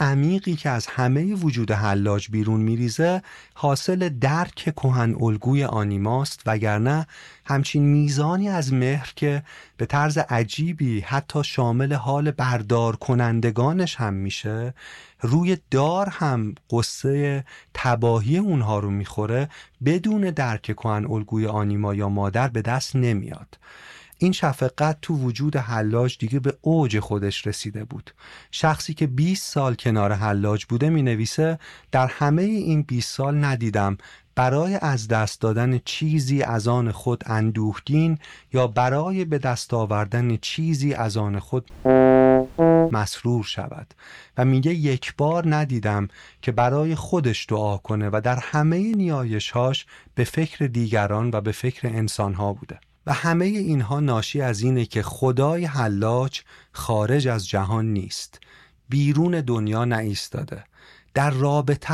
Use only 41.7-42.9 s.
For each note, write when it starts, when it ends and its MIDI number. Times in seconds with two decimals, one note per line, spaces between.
41.86 42.39 48
42.59 42.83 52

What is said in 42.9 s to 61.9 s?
مسرور شود. و میگه یک بار ندیدم که برای خودش دعا کنه و در همه نیایشهاش به فکر دیگران و به فکر انسانها بوده. و همه اینها ناشی از اینه که خدای حلاج خارج از جهان نیست. بیرون دنیا نایستاده. در رابطه